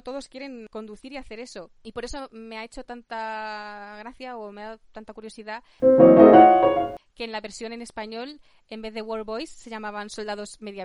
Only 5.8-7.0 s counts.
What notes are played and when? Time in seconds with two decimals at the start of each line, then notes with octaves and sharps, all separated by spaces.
5.82 C4
5.98 E3 F#3 A#3 C4 C#5 D#5
6.16 A3 C4 F#4 G#4 A#4 D#5
6.33 F4 C#5 D#5 F#5
6.63 C#5
6.76 F5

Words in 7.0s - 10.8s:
que en la versión en español, en vez de War Boys, se llamaban soldados media